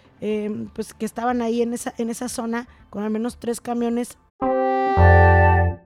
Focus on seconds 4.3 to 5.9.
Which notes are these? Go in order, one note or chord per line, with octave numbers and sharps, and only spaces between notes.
C4 G4
F2 D5 F#5 A5